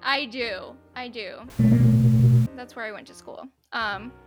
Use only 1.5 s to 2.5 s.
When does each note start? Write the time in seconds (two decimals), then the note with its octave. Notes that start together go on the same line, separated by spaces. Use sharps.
1.59 B2 A3
1.71 A#3
1.79 B2 A3
2.00 B2
2.19 B2